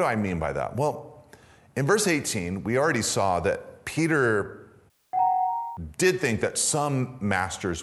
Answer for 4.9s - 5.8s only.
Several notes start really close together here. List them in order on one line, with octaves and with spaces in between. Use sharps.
F#5 G5 A#5